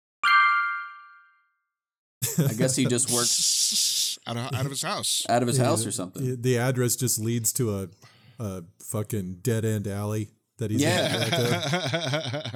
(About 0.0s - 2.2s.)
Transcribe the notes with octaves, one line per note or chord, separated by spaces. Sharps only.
D6 F6 G6 C7